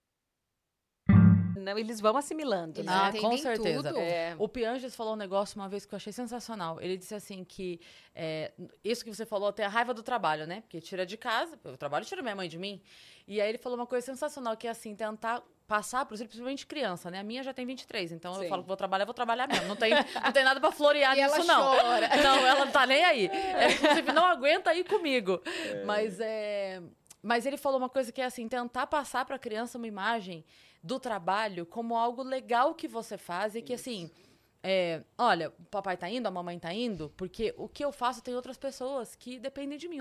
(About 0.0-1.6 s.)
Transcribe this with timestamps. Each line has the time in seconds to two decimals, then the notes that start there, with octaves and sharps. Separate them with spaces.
1.09 G3
1.12 G#2
1.15 F3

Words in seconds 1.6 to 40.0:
Não, eles vão assimilando, Eles né? Ah, com certeza. tudo. É. O Pianges falou um negócio uma vez que eu achei sensacional. Ele disse assim que é, isso que você falou tem a raiva do trabalho, né? Porque tira de casa, o trabalho tira minha mãe de mim. E aí ele falou uma coisa sensacional que é assim, tentar passar para os principalmente criança, né? A minha já tem 23, então eu Sim. falo que vou trabalhar, vou trabalhar mesmo. Não tem, não tem nada para florear E nisso ela não. chora. Não, ela não tá nem aí. É, inclusive não aguenta ir comigo. Mas é mas ele falou uma coisa que é assim, tentar passar para a criança uma imagem do trabalho como algo legal que você faz e que assim, é, olha, o papai tá indo, a mamãe tá indo, porque o que eu faço tem outras pessoas que dependem de mim.